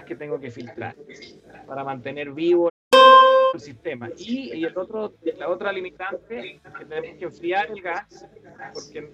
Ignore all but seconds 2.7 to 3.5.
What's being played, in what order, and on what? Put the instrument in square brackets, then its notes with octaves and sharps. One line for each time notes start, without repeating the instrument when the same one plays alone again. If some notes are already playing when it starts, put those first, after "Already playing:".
[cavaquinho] C5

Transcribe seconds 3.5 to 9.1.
el sistema. Y, el otro, la otra limitante que tenemos que enfriar el gas, porque